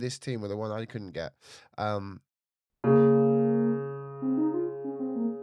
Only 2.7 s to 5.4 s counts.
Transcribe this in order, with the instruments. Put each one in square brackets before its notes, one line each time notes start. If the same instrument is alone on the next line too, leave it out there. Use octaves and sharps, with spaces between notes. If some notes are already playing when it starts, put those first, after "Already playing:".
[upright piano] C#3 [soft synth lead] A#3
[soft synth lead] C4
D#4
F4
C#4
C4
A#3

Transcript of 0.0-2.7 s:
this team were the one I couldn't get. Um,